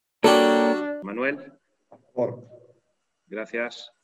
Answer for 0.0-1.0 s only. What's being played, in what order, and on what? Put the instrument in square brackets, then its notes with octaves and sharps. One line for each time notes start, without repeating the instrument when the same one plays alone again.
[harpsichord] G3 F#4 G4 [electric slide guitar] A#3 C#5 G5 [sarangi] D4 [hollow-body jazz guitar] A4